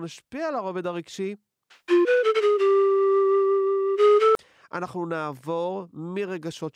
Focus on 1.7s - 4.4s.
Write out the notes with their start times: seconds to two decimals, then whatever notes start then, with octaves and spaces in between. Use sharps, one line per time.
1.89 F4
2.06 B4
2.24 A4
2.35 A4
2.42 G#4
2.59 G4
3.97 G#4
4.20 A4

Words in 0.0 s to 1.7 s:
נשפיע על הרובד הרגשי,